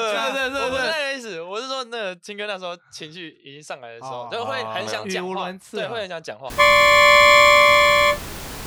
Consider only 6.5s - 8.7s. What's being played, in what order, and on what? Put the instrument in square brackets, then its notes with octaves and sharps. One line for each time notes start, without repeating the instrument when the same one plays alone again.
[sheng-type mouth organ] D5 C6 C#6